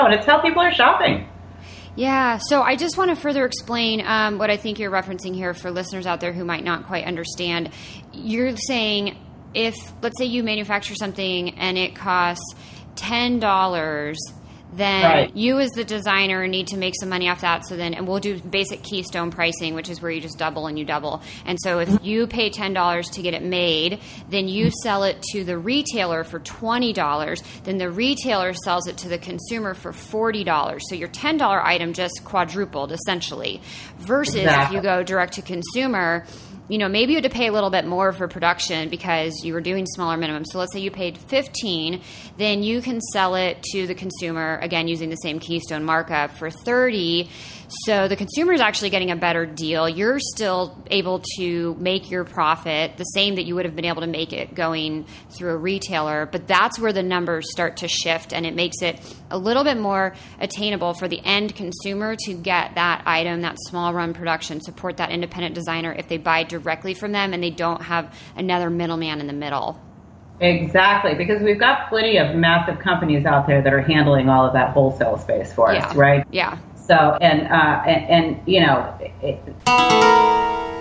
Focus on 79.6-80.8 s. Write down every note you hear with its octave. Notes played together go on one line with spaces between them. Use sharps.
B3
E4
A3
A#4